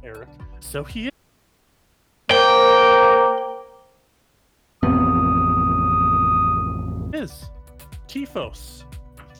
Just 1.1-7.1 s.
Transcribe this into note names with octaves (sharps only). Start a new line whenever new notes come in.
A#3 A#4 C5 G5
A1 F2 C3 B3 D#6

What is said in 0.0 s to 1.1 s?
Eric. So he